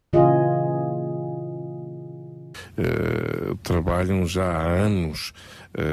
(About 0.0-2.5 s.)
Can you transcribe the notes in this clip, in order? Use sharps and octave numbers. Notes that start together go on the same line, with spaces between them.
A#2 C#3 E3 F4 G#4 D#5